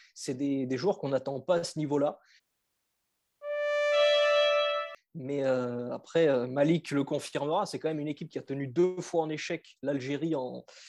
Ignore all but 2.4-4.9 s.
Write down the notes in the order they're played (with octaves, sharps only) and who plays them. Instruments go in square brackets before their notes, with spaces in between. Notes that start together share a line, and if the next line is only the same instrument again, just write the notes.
[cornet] D5
[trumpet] E5